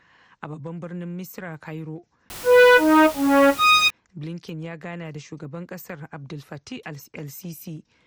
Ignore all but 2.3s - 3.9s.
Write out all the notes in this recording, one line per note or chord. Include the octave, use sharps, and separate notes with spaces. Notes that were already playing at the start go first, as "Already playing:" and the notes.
B4
D#4
C#4
D#6